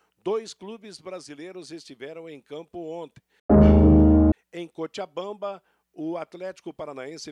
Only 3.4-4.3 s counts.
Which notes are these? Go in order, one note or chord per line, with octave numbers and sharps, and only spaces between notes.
D#2 D#3 G#3
D#3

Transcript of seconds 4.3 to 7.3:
Em Cochabamba, o Atlético Paranaense